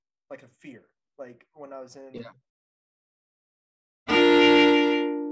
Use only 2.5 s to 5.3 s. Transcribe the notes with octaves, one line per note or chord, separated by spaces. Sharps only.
D4 F4 A#4